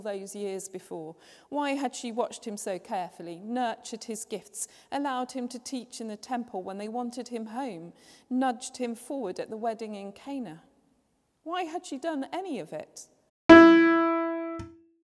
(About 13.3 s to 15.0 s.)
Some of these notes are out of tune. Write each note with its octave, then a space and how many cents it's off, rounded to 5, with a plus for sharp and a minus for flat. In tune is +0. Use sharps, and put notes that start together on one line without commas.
E4 +10